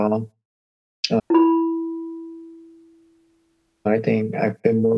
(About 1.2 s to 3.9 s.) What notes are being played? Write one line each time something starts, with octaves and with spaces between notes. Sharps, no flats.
E4 B5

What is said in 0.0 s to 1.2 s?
all. Uh,